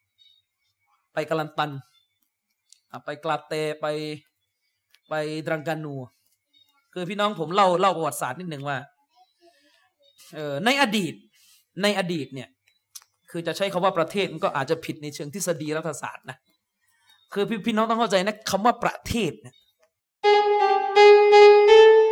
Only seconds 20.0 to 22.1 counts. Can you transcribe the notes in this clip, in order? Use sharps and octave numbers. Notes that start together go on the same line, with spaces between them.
G#4
G4
G#4
G#4
A4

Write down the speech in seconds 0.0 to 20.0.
ไปกาลันตันไปกลาเตไปไปดรังกานูคือพี่น้องผมเล่าเล่าประวัติศาสตร์นิดหนึ่งว่าเออในอดีตในอดีตเนี่ยคือจะใช้คาว่าประเทศมันก็อาจจะผิดในเชิงทฤษฎีรัฐศาสตร์นะคือพี่พี่น้องต้องเข้าใจนะคำว่าประเทศเนี่ย